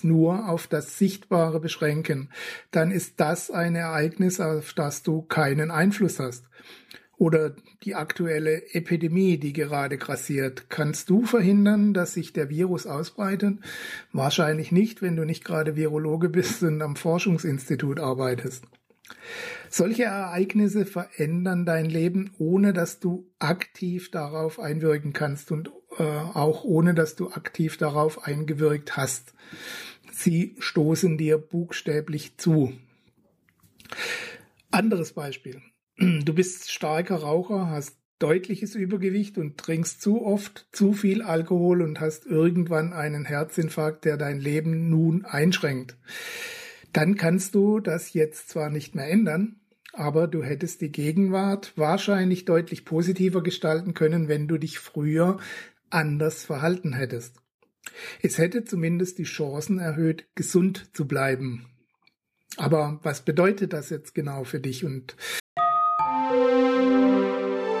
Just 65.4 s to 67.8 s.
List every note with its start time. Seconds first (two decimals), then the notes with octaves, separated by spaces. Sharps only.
65.57 F5 D#6
65.99 C4 A5
66.30 B4
66.73 G3
67.48 A4 A5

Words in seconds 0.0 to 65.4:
nur auf das Sichtbare beschränken, dann ist das ein Ereignis, auf das du keinen Einfluss hast. Oder die aktuelle Epidemie, die gerade grassiert. Kannst du verhindern, dass sich der Virus ausbreitet? Wahrscheinlich nicht, wenn du nicht gerade Virologe bist und am Forschungsinstitut arbeitest. Solche Ereignisse verändern dein Leben, ohne dass du aktiv darauf einwirken kannst und äh, auch ohne dass du aktiv darauf eingewirkt hast. Sie stoßen dir buchstäblich zu. Anderes Beispiel. Du bist starker Raucher, hast deutliches Übergewicht und trinkst zu oft zu viel Alkohol und hast irgendwann einen Herzinfarkt, der dein Leben nun einschränkt dann kannst du das jetzt zwar nicht mehr ändern, aber du hättest die Gegenwart wahrscheinlich deutlich positiver gestalten können, wenn du dich früher anders verhalten hättest. Es hätte zumindest die Chancen erhöht, gesund zu bleiben. Aber was bedeutet das jetzt genau für dich und